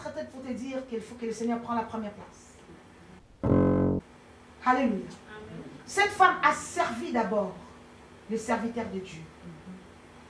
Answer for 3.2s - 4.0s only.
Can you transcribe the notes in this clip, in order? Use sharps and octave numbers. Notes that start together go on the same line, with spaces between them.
F#1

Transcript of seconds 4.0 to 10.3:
Alléluia. Cette femme a servi d'abord les serviteurs de Dieu.